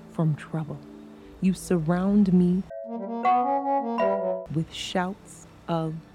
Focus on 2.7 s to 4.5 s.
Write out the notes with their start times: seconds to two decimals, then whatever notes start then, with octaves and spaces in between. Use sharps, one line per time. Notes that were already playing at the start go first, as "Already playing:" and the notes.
Already playing: C#5 E5
2.86 A#3
2.95 G3
3.05 A#3
3.23 B3 B4 F#5 C#6
3.42 C#4
3.61 C#4
3.80 A#3
3.97 G3 B4 E5 B5
4.16 F#3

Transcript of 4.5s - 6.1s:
with shouts of